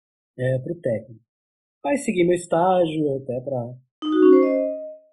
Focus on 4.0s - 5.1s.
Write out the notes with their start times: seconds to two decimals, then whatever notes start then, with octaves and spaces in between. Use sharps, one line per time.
4.02 D#4
4.12 F#4
4.22 C#4
4.33 C5
4.43 D#5